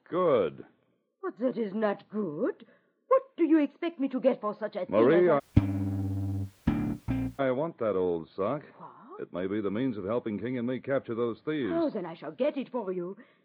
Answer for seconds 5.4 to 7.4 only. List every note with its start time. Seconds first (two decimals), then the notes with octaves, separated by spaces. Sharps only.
5.56 G2 C#4 D4
6.67 D1 B1 A2 D4
7.07 A#1 C4